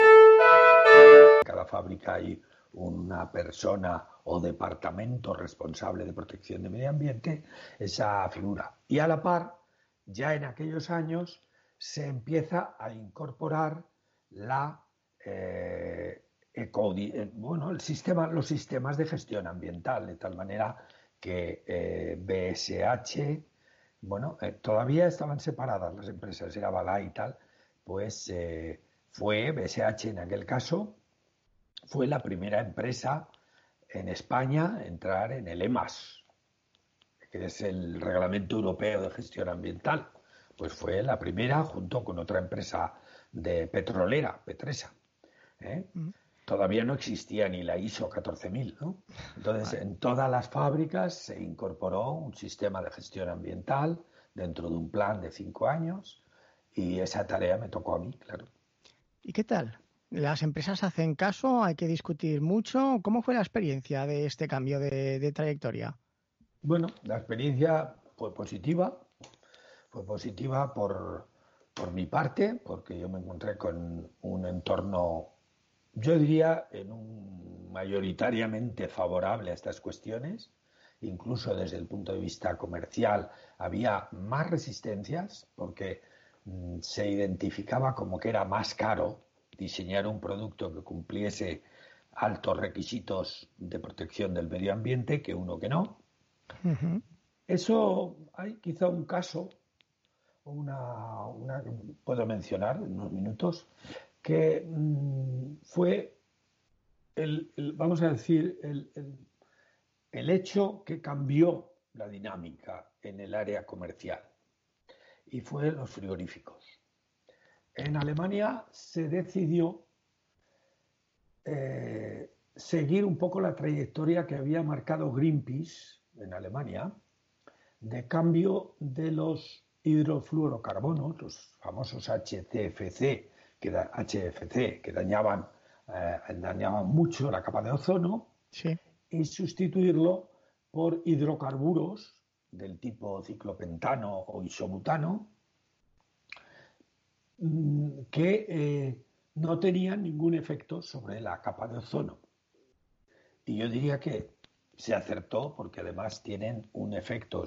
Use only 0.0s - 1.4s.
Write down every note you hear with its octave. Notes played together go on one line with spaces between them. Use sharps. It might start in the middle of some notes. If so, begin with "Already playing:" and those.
Already playing: A4
B4 E5
A4 D5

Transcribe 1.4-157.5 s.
cada fábrica hay una persona o departamento responsable de protección de medio ambiente, esa figura. Y a la par, ya en aquellos años se empieza a incorporar la eh, bueno, el sistema, los sistemas de gestión ambiental, de tal manera que BSH bueno, eh, todavía estaban separadas las empresas, era Balay y tal, pues eh, fue BSH en aquel caso, fue la primera empresa en España a entrar en el EMAS, que es el Reglamento Europeo de Gestión Ambiental. Pues fue la primera junto con otra empresa de petrolera, Petresa. ¿eh? Todavía no existía ni la ISO 14000, ¿no? Entonces, en todas las fábricas se incorporó un sistema de gestión ambiental dentro de un plan de cinco años y esa tarea me tocó a mí, claro. ¿Y qué tal? ¿Las empresas hacen caso? ¿Hay que discutir mucho? ¿Cómo fue la experiencia de este cambio de, trayectoria? Bueno, la experiencia fue positiva. Fue positiva por, por mi parte, porque yo me encontré con un entorno yo diría en un mayoritariamente favorable a estas cuestiones, incluso desde el punto de vista comercial había más resistencias porque mm, se identificaba como que era más caro diseñar un producto que cumpliese altos requisitos de protección del medio ambiente que uno que no. Eso hay quizá un caso, una, una puedo mencionar en unos minutos, que mm, fue el, vamos a decir, el, el, hecho que cambió la dinámica en el área comercial y fue los frigoríficos. En Alemania se decidió eh, seguir un poco la trayectoria que había marcado Greenpeace en Alemania de cambio de los hidrofluorocarbonos, los famosos HCFC, que HFC, que dañaban, eh, dañaban mucho la capa de ozono, y sustituirlo por hidrocarburos del tipo ciclopentano o isobutano, mm, que eh, no tenían ningún efecto sobre la capa de ozono. Y yo diría que se acertó porque además tienen un efecto